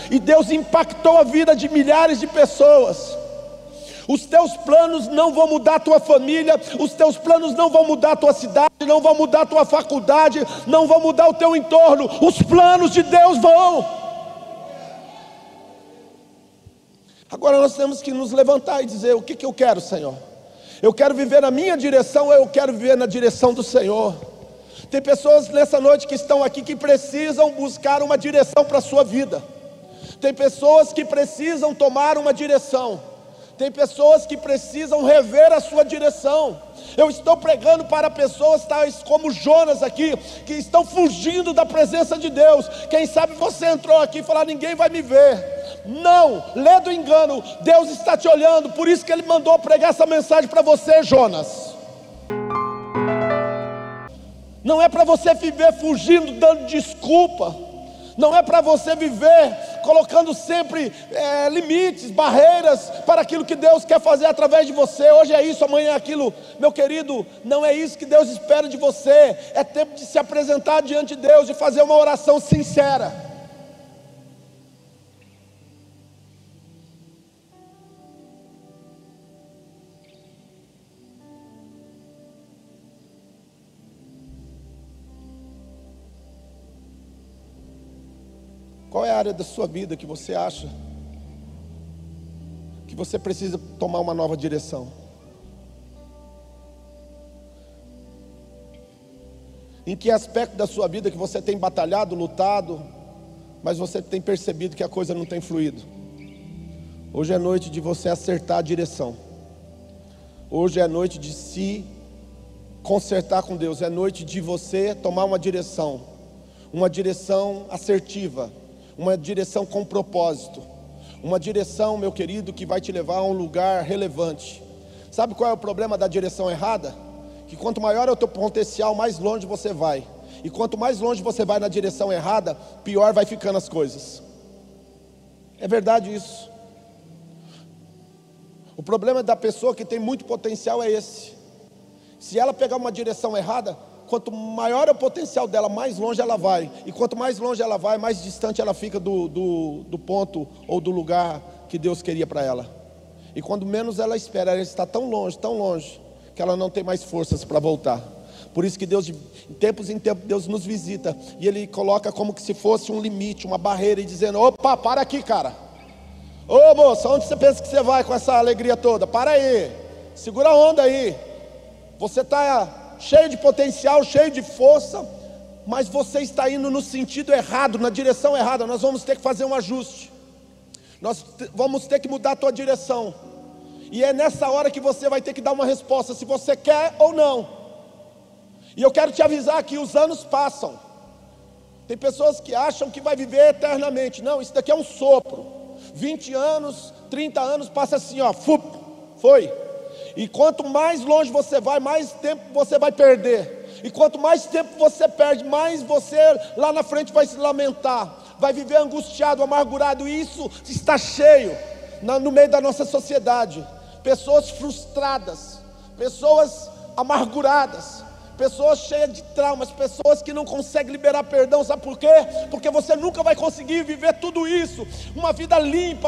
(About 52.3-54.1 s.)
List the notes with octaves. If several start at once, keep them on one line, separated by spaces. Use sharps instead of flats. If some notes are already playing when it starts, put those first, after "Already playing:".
Already playing: B2 G#3
D6
C6
B2 G#3 B5
E5
E5
D5